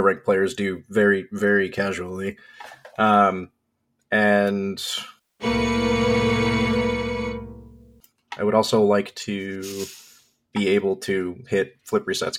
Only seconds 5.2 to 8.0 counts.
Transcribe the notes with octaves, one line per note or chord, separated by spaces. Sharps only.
C2 A2 A3 A#3 B4 C#7